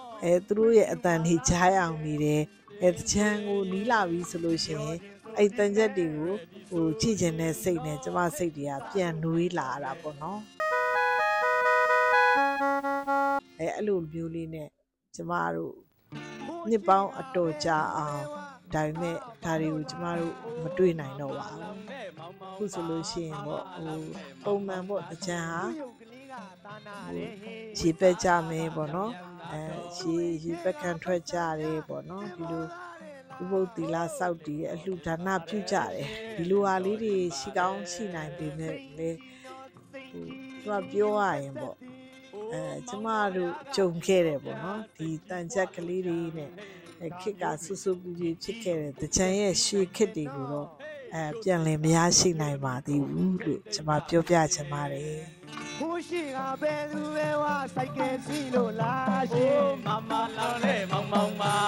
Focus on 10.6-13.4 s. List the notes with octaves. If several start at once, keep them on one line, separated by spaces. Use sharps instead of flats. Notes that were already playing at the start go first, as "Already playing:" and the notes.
Already playing: D#5
B4
G#5
D#5
B4
D#5
B4
G#5
C#4
C#4
C#4
C#4